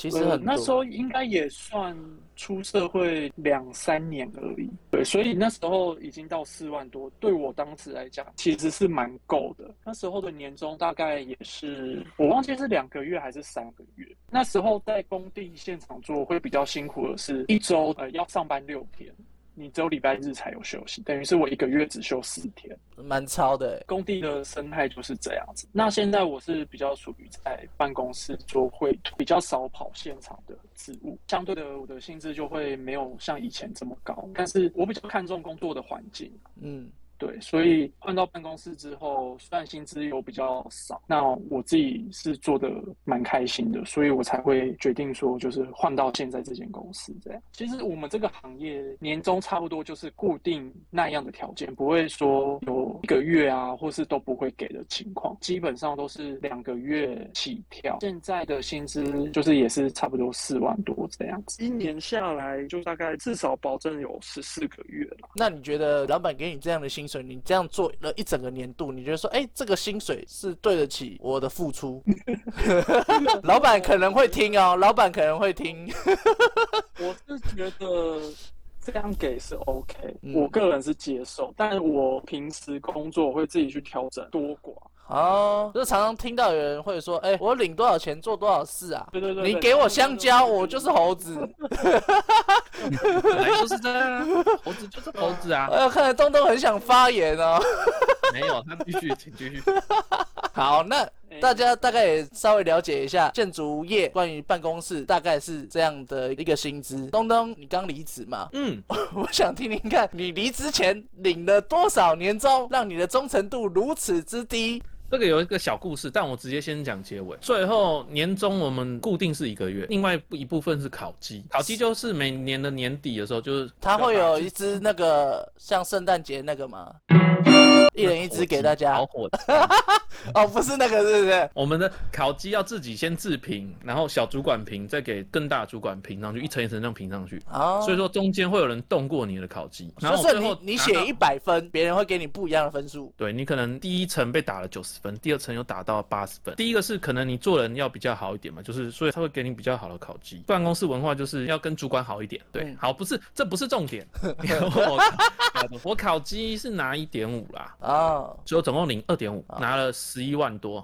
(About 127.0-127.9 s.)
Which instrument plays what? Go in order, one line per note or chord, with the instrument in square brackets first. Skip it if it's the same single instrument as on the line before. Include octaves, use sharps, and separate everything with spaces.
[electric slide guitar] E3 F#3
[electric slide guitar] C4 D#4 F#4 [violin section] D5 F6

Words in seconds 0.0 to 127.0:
其实呃很多。那时候应该也算出社会两三年而已。对，所以那时候已经到四万多，对我当时来讲其实是蛮够的。那时候的年终大概也是，我忘记是两个月还是三个月。那时候在工地现场做会比较辛苦的是，一周呃要上班六天。你只有礼拜日才有休息，等于是我一个月只休四天。蛮超的欸。工地的生态就是这样子。那现在我是比较属于在办公室做绘图，比较少跑现场的职务，相对的我的薪资就会没有像以前这么高。但是我比较看重工作的环境，嗯，对，所以换到办公室之后，虽然薪资有比较少，那我自己是做的蛮开心的，所以我才会决定说，就是换到现在这间公司这样。其实我们这个行业年终差不多就是固定那样的条件，不会说有一个月啊，或是都不会给的情况，基本上都是两个月起跳。现在的薪资就是也是差不多四万多这样子，一年下来就大概至少保证有十四个月了。那你觉得老板给你这样的薪水，你这样做了一整个年度，你觉得说，哎、这个薪水是对得起我的付出？老板可能会听哦，老板可能会听。我是觉得 这样给是 OK，、嗯我个人是接受，但我平时工作会自己去调整多寡。哦，就常常听到有人会说，哎、我领多少钱做多少事啊？对对对，对你给我香蕉，我就是猴子。本来就是这样啊，猴子就是猴子啊。呃，看来东东很想发言哦。没有，他继续，请继续。好，那大家大概也稍微了解一下建筑业关于办公室大概是这样的一个薪资。东东，你刚离职嘛？嗯，我想听听看，你离职前领了多少年终，让你的忠诚度如此之低？这个有一个小故事，但我直接先讲结尾。最后年终我们固定是一个月，另外一部分是烤鸡。烤鸡就是每年的年底的时候，就是它会有一只那个像圣诞节那个嘛？